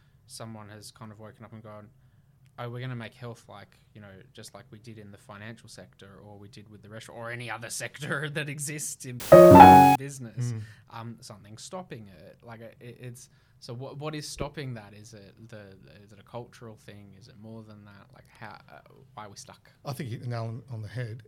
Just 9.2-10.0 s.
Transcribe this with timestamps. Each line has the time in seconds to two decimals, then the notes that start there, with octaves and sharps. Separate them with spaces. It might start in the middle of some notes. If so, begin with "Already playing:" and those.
9.32 F3 C#5 D#5
9.50 F#2 A5
9.60 F#5 G#5
9.70 C#3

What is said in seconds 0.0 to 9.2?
someone has kind of woken up and gone, oh, we're going to make health like you know just like we did in the financial sector or we did with the restaurant or any other sector that exists in